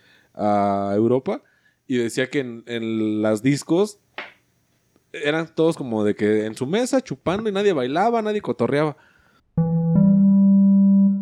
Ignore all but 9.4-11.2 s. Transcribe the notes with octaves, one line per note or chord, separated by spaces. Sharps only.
E3
G3